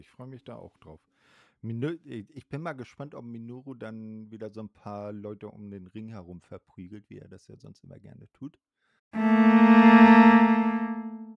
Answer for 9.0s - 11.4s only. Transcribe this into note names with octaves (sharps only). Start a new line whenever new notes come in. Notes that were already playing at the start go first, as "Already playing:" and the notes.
A3 A#3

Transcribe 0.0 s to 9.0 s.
Ich freue mich da auch drauf. Ich bin mal gespannt, ob Minoru dann wieder so 'n paar Leute um den Ring herum verprügelt, wie er das ja sonst immer gerne tut.